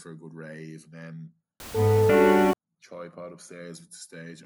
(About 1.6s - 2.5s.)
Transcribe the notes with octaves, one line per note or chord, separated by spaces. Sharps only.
G#2 B3 A4
G3 C#4 D4 F#4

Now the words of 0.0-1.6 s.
for a good rave. And then